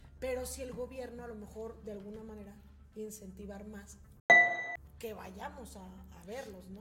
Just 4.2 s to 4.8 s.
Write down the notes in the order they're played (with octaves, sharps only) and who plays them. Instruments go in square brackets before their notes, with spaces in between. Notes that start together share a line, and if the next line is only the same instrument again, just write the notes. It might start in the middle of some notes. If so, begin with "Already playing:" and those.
[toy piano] F5